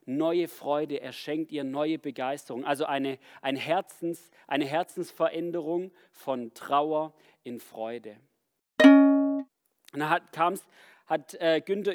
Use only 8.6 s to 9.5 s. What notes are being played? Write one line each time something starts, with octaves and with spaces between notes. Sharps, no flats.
C#4 D#5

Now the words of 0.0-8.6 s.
neue Freude, er schenkt ihr neue Begeisterung. Also eine, ein Herzens, eine Herzensveränderung von Trauer in Freude.